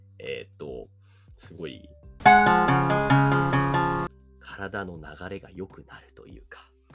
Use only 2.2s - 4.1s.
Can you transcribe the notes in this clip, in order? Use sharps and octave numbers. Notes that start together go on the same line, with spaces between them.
G#3 F#5
F3
C#3
G#3
C#3
F3
C#3
F3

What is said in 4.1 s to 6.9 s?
体の流れが良くなるというか、